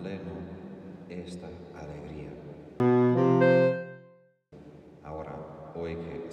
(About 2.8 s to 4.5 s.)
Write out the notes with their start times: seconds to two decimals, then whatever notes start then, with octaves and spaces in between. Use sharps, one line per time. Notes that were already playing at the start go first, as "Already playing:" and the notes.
Already playing: B2
3.13 C3 F3
3.41 C5